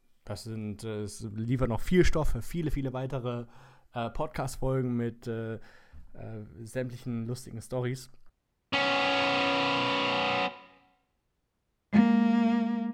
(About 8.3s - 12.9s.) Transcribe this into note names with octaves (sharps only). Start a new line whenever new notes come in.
B3 C#4
G#3 A#3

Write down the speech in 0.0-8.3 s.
Das sind, äh, es liefert noch viel Stoff für viele, viele weitere äh, Podcast-Folgen mit äh, äh, sämtlichen lustigen Stories,